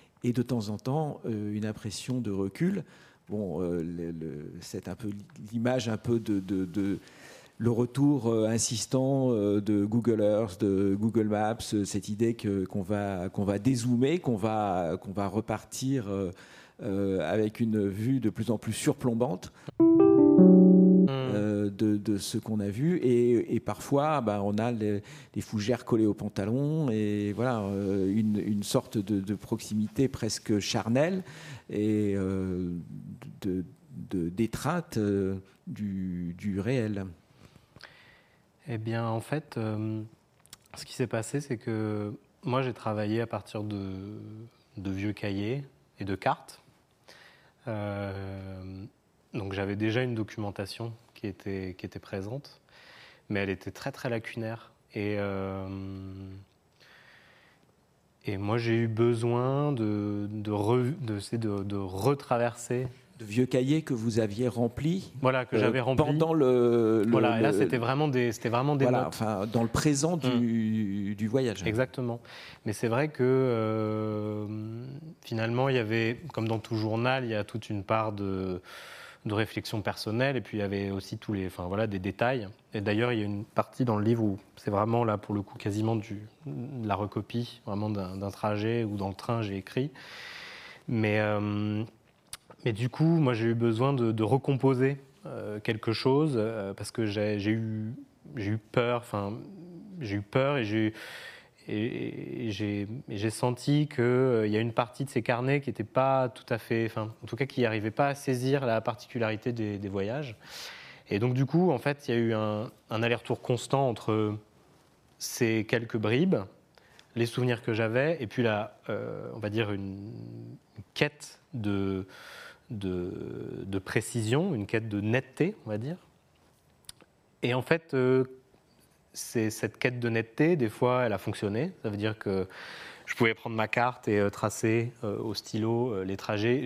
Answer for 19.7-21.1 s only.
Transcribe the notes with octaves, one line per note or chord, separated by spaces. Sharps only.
E4
G4
D4
F#3